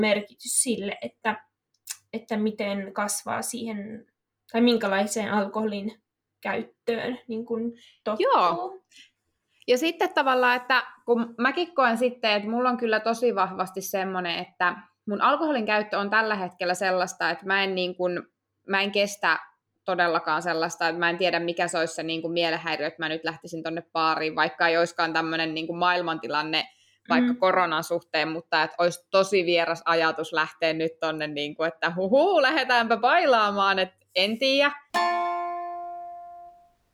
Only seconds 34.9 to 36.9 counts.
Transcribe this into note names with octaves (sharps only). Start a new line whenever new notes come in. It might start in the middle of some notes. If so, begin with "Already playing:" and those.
F4 A5 C#6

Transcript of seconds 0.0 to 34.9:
merkitys sille, että, että miten kasvaa siihen, tai minkälaiseen alkoholin käyttöön niin kuin tottuu. Joo. Ja sitten tavallaan, että kun mäkin koen sitten, että mulla on kyllä tosi vahvasti semmoinen, että mun alkoholin käyttö on tällä hetkellä sellaista, että mä en, niin kuin, mä en kestä todellakaan sellaista, että mä en tiedä mikä se olisi se niin kuin mielenhäiriö, että mä nyt lähtisin tonne baariin, vaikka ei olisikaan tämmöinen niin kuin maailmantilanne vaikka mm. koronan suhteen, mutta että olisi tosi vieras ajatus lähteä nyt tonne, niin kuin, että huhu, lähdetäänpä bailaamaan, että en tiedä,